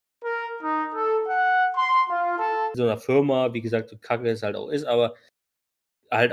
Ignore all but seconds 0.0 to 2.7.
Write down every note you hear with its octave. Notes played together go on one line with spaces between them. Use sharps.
A#4
D#4
A4
F#5
C6
F4
A4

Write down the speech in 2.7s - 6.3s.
so einer Firma, wie gesagt, so kacke es halt auch ist, aber halt